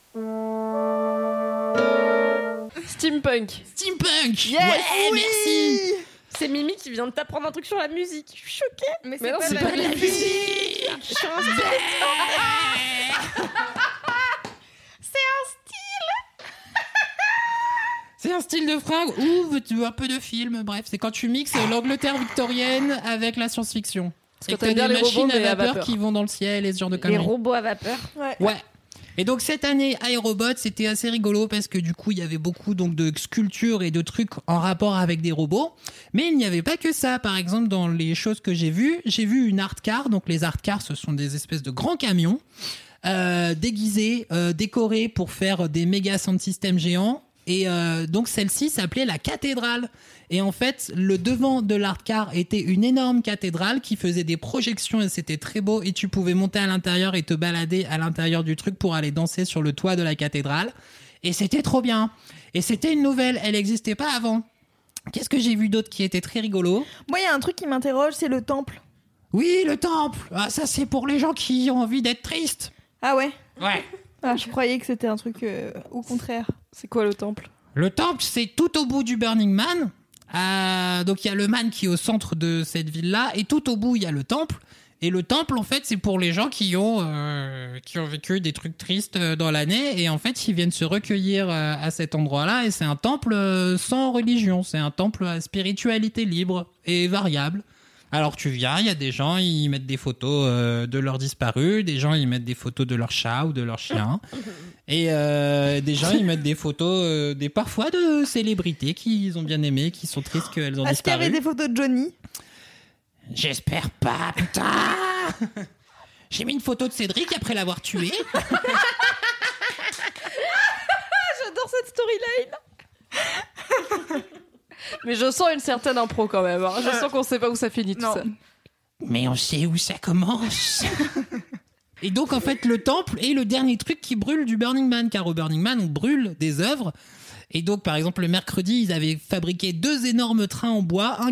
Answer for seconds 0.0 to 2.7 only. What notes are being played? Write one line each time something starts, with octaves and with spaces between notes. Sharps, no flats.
A3
D5
B3 C#4 A#4